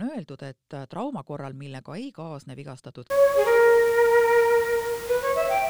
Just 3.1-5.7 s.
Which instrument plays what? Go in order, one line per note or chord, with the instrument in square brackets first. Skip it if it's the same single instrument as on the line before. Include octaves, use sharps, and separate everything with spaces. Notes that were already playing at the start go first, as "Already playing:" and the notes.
Already playing: [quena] C#5
G#4
A#4
B4
C#5
E5
G5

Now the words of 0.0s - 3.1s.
öeldud, et trauma korral, millega ei kaasne vigastatud